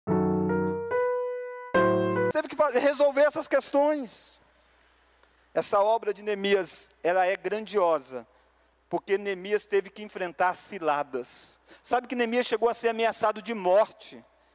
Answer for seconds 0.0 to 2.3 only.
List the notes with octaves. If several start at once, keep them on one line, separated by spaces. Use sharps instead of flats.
F#2 D#3 F#3 A4
A#4
B4
A2 F#3 C5
B4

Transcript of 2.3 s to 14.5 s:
teve que resolver essas questões. Essa obra de Neemias, ela é grandiosa, porque Neemias teve que enfrentar ciladas. Sabe que Neemias chegou a ser ameaçado de morte,